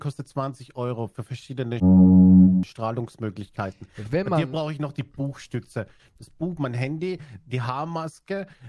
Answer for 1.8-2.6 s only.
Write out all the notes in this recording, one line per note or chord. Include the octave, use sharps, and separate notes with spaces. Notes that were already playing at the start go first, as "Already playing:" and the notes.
Already playing: F#2